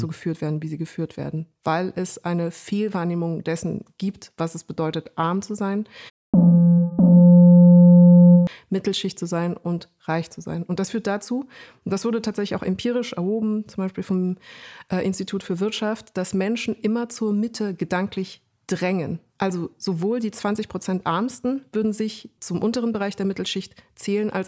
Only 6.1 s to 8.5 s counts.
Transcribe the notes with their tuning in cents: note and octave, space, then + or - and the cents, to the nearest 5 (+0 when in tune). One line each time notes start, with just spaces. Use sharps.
F3 -25
F3 +10